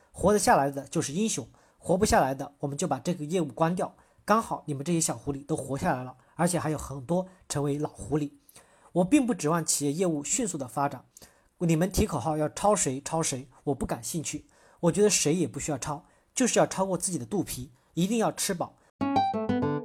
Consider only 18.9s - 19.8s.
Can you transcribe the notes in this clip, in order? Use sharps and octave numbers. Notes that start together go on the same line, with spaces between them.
C#4
G5
A3
B3
D3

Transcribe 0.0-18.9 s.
活得下来的就是英雄，活不下来的，我们就把这个业务关掉。刚好你们这些小狐狸都活下来了，而且还有很多成为老狐狸。我并不指望企业业务迅速的发展，你们提口号要抄谁抄谁，我不感兴趣。我觉得谁也不需要抄，就是要超过自己的肚皮，一定要吃饱。